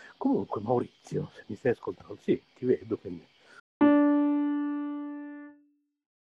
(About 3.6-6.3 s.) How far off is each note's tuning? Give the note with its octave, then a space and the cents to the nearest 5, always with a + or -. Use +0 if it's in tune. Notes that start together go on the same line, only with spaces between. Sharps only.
D4 -15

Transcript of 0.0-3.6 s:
Comunque Maurizio, se mi stai ascoltando, sì, ti vedo, quindi